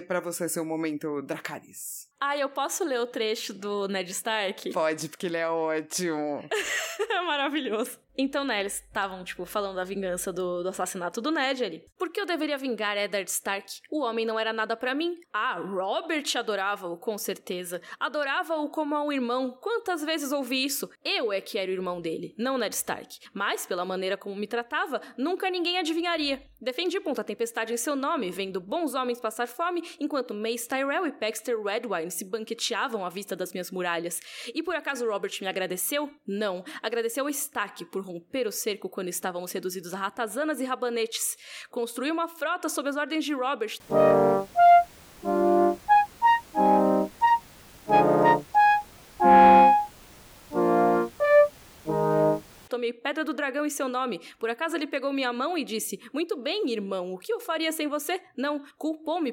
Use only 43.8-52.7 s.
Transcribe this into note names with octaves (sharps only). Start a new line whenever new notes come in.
D3 G3 A#3 D#5
F5
G3 D4 F4
G#5
A#5
G3 C4 D#4 G#5
A#5
D3 F3 G#3 D#4 G#5
A#5
G#5
G3 C4 F4 G#5
F3 A#3 D4 F4
D5
D#3 G#3 D#4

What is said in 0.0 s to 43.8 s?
para você ser o momento Dracarys? Ah, eu posso ler o trecho do Ned Stark? Pode, porque ele é ótimo. é maravilhoso. Então, né, eles estavam, tipo, falando da vingança do, do, assassinato do Ned ali. Por que eu deveria vingar Eddard Stark? O homem não era nada para mim. Ah, Robert adorava-o, com certeza. Adorava-o como a um irmão. Quantas vezes ouvi isso? Eu é que era o irmão dele, não Ned Stark. Mas, pela maneira como me tratava, nunca ninguém adivinharia. Defendi Ponta Tempestade em seu nome, vendo bons homens passar fome, enquanto Mace Tyrell e Baxter Redwine se banqueteavam à vista das minhas muralhas. E por acaso Robert me agradeceu? Não. Agradeceu a Stark por romper o cerco quando estávamos reduzidos a ratazanas e rabanetes. Construí uma frota sob as ordens de Robert,